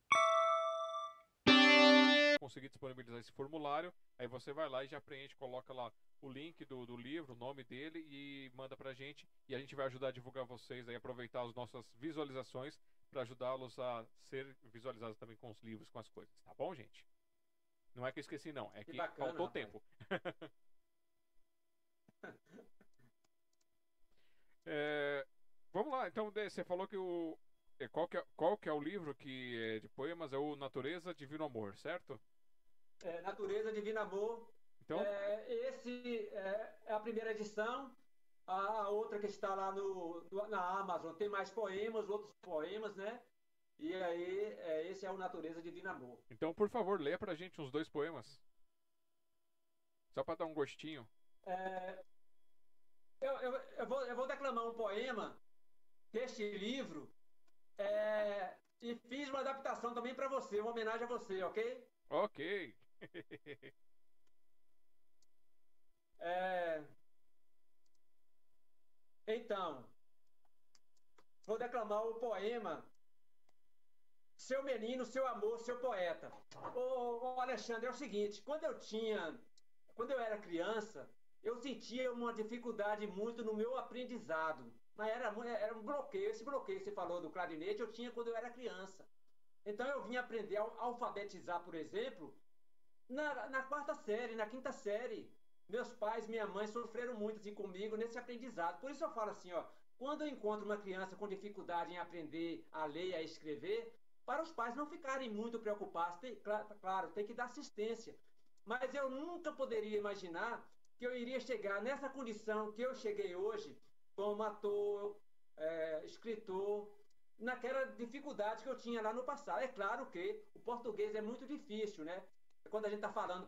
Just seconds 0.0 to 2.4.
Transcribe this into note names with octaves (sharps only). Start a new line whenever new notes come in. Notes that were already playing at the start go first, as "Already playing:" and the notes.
E5 C#6 D6
C4 D4 G4 C#5 D5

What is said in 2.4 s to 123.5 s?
conseguir disponibilizar esse formulário. Aí você vai lá e já preenche, coloca lá o link do, do livro, o nome dele e manda pra gente. E a gente vai ajudar a divulgar vocês aí, aproveitar as nossas visualizações para ajudá-los a ser visualizados também com os livros, com as coisas. Tá bom, gente? Não é que eu esqueci, não. É que, que bacana, faltou rapaz. tempo. é, vamos lá. Então, você falou que o. É, qual que, é, qual que é o livro que é de poemas? É o Natureza Divino Amor, certo? É, Natureza Divino Amor. Então? É, esse é, é a primeira edição. A outra que está lá no, na Amazon tem mais poemas, outros poemas, né? E aí, é, esse é o Natureza Divina Amor. Então, por favor, leia pra gente uns dois poemas. Só pra dar um gostinho. É, eu, eu, eu, vou, eu vou declamar um poema deste livro é, e fiz uma adaptação também para você, uma homenagem a você, ok? Ok. é, então, vou declamar o poema seu menino, seu amor, seu poeta. Ô, ô, Alexandre, é o seguinte, quando eu tinha, quando eu era criança, eu sentia uma dificuldade muito no meu aprendizado. Mas era, era um bloqueio, esse bloqueio que você falou do clarinete, eu tinha quando eu era criança. Então eu vim aprender a alfabetizar, por exemplo, na, na quarta série, na quinta série. Meus pais, minha mãe sofreram muito assim comigo nesse aprendizado. Por isso eu falo assim, ó, quando eu encontro uma criança com dificuldade em aprender a ler e a escrever, para os pais não ficarem muito preocupados. Tem, claro, tem que dar assistência. Mas eu nunca poderia imaginar que eu iria chegar nessa condição que eu cheguei hoje, como ator, é, escritor, naquela dificuldade que eu tinha lá no passado. É claro que o português é muito difícil, né? Quando a gente está falando,